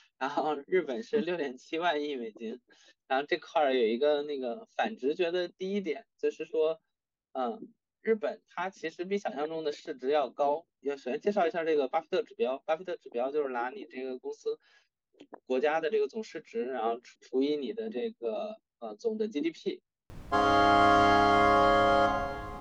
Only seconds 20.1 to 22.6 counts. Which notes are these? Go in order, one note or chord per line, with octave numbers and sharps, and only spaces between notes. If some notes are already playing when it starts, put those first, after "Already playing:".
G#2 C#4 G#4 C#5 F5 C6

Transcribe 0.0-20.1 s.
然后日本是六点七万亿美金。然后这块儿有一个那个反直觉的第一点，就是说。嗯，日本它其实比想象中的市值要高。要首先介绍一下这个巴菲特指标，巴菲特指标就是拿你这个公司 国家的这个总市值，然后除除以你的这个呃总的 GDP。